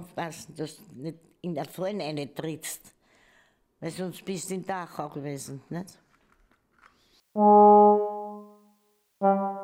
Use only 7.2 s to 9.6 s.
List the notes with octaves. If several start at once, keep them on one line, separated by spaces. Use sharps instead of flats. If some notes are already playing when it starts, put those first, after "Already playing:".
G#3
G3